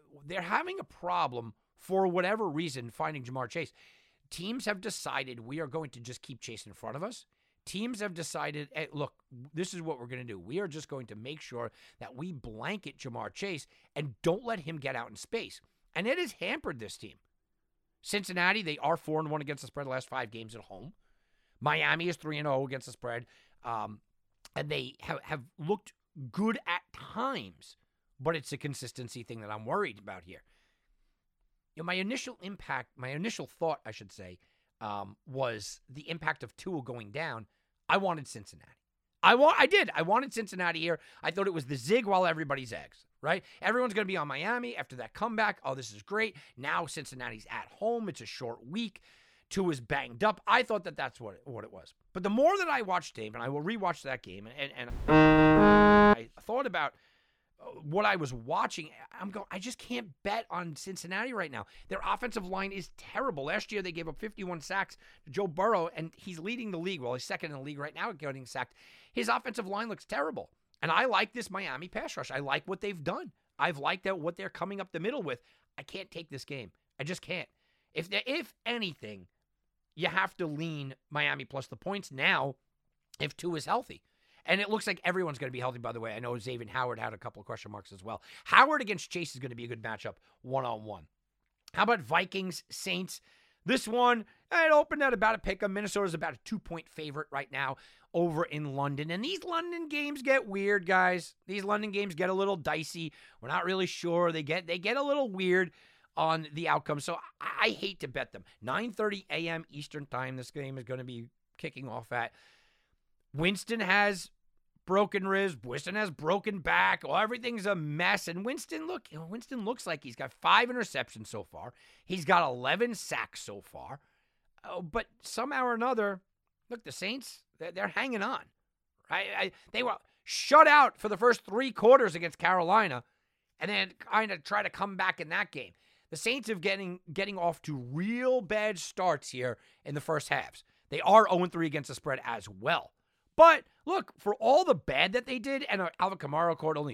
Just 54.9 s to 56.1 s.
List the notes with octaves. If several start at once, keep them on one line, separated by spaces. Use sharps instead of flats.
D#3
G#3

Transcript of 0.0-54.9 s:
they're having a problem for whatever reason finding Ja'Marr Chase. Teams have decided we are going to just keep Chase in front of us. Teams have decided, hey, look, this is what we're going to do. We are just going to make sure that we blanket Ja'Marr Chase and don't let him get out in space. And it has hampered this team. Cincinnati, they are 4 and 1 against the spread the last five games at home. Miami is 3 and 0 against the spread. Um, and they have, have looked good at times, but it's a consistency thing that I'm worried about here. You know, my initial impact, my initial thought, I should say, um, was the impact of Tua going down. I wanted Cincinnati. I want, I did. I wanted Cincinnati here. I thought it was the zig while everybody's eggs, right? Everyone's going to be on Miami after that comeback. Oh, this is great. Now Cincinnati's at home. It's a short week. Tua is banged up. I thought that that's what it, what it was. But the more that I watched game, and I will rewatch that game, and, and